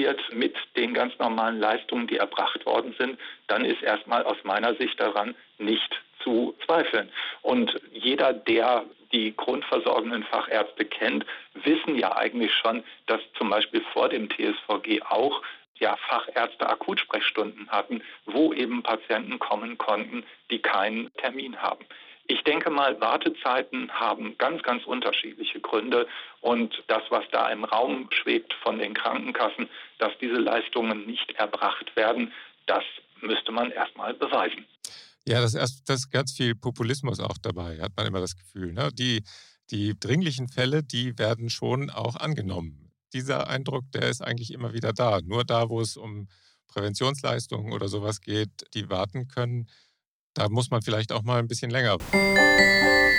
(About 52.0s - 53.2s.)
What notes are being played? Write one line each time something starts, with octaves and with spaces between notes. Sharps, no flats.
G3 C7
D4 G4 C5 A6
G3 B6
D4 G4 C5